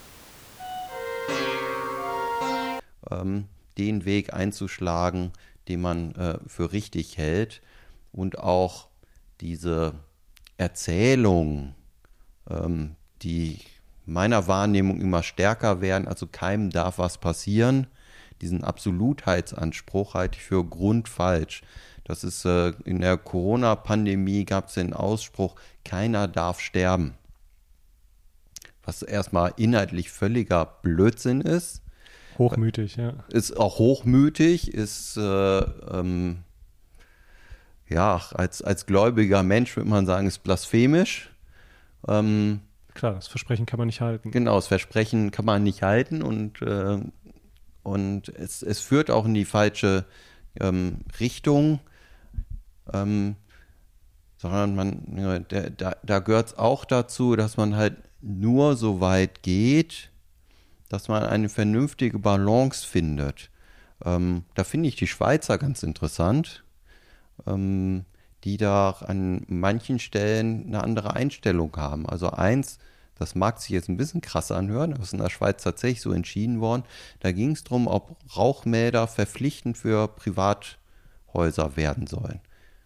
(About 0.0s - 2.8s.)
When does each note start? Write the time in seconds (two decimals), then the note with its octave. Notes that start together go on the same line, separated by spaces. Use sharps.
0.59 F#5
0.92 A#4 C5
1.28 C3 C#4
2.00 A#4 F5
2.41 C4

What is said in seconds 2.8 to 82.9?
ähm, den Weg einzuschlagen, den man äh, für richtig hält und auch diese Erzählung, ähm, die meiner Wahrnehmung immer stärker werden, also keinem darf was passieren, diesen Absolutheitsanspruch halte ich für grundfalsch. Das ist äh, in der Corona-Pandemie gab es den Ausspruch, keiner darf sterben. Was erstmal inhaltlich völliger Blödsinn ist. Hochmütig, ja. Ist auch hochmütig, ist äh, ähm, ja, als, als gläubiger Mensch würde man sagen, ist blasphemisch. Ähm, Klar, das Versprechen kann man nicht halten. Genau, das Versprechen kann man nicht halten und äh, und es, es führt auch in die falsche ähm, Richtung, ähm, sondern man, da, da gehört es auch dazu, dass man halt nur so weit geht, dass man eine vernünftige Balance findet. Ähm, da finde ich die Schweizer ganz interessant, ähm, die da an manchen Stellen eine andere Einstellung haben. Also eins, das mag sich jetzt ein bisschen krass anhören, das ist in der Schweiz tatsächlich so entschieden worden. Da ging es darum, ob Rauchmelder verpflichtend für Privathäuser werden sollen.